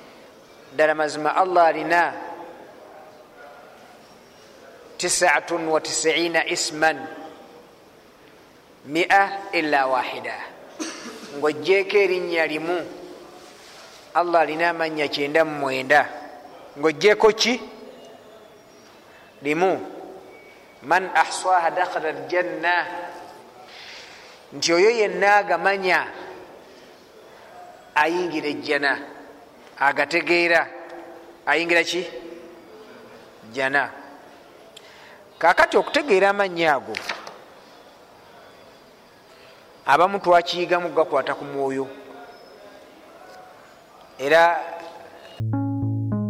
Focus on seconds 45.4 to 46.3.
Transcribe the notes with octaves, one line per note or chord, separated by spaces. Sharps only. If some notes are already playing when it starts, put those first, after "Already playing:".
Already playing: A2
C#4
A2
G#3